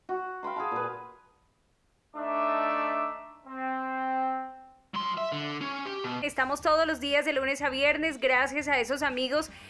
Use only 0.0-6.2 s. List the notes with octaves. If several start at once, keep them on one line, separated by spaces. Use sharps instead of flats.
F#4
F5 G5 B5 C6
G#4 F5 A5
A#2 B4
A3 D4 D#4 E5 D6
C4
F#3 C6
E5
D3
C#4
G4
B2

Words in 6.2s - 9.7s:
Estamos todos los días de lunes a viernes gracias a esos amigos